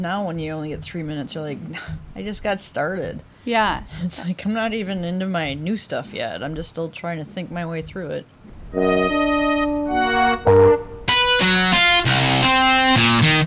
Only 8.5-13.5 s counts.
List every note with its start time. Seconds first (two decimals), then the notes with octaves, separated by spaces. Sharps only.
8.74 F#2 D#5
9.10 D4
9.88 A#3 F#4 F#5
10.47 G2 D4 A#4
11.09 B4
11.41 F#3
11.73 F4
12.05 C2
12.42 C4
12.96 A#2
13.22 D#3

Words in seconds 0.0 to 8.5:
Now, when you only get three minutes, you're like, I just got started. Yeah. It's like I'm not even into my new stuff yet. I'm just still trying to think my way through it.